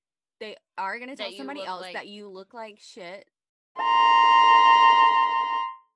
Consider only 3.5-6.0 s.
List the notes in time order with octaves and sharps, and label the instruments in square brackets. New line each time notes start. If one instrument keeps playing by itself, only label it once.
[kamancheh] A#5 C6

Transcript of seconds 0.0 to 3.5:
They are going to tell somebody else like- that you look like shit.